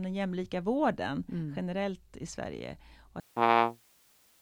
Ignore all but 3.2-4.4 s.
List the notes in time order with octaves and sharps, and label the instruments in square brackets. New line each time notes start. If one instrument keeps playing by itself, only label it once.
[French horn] A#2